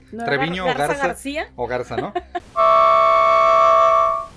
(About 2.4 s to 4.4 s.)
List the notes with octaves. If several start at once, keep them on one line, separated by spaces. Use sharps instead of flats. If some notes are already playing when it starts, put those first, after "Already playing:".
E5 C#6 D6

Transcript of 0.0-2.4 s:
Treviño o Garza. García? O Garza, ¿no?